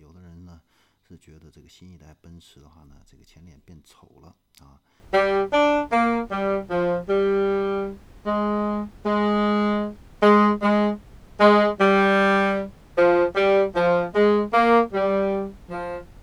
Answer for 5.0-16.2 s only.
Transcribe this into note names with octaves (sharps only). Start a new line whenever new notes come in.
G3
D4
A#3
G3
F3
G3
G#3
G#3
G#3
G#3
G#3
G3
F3
G3
F3
G#3
A#3
G3
F3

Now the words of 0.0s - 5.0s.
有的人呢是觉得这个新一代奔驰的话呢，这个前脸变丑了啊，